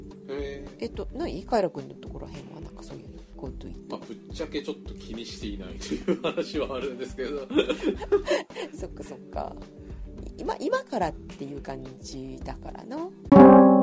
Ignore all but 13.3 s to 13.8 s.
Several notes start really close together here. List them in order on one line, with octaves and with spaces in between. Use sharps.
C#4 G3 C4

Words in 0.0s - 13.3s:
え。えっとないカイラ君のところらへんはなんかそういうの？GoTo イーまあ、ぶっちゃけちょっと気にしていないという話はあるんですけど。そっかそっか。今今からっていう感じだからな。